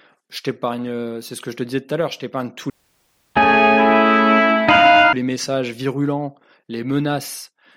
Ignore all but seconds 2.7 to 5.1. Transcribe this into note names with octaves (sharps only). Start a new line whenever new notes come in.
A3 C#4 G#4 G#5
E4
D#4 F5 B5 F#6